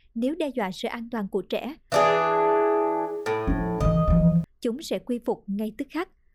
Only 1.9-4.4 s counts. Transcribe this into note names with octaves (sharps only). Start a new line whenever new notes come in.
E3 D4 G#4
A2
F3 D4
D3 E3 D#5
E3 F3